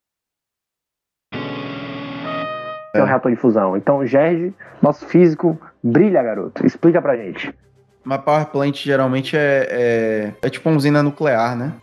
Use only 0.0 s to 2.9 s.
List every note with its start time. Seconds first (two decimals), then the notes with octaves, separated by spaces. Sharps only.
1.33 E2 B2 D3 G#3 C#4
2.24 D#5